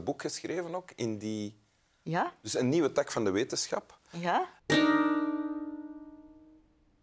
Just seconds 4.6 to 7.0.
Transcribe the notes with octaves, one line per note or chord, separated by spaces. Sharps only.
D4 D#4 A#4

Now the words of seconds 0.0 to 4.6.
boek geschreven ook in die... Ja, Dus een nieuwe tak van de wetenschap. ja,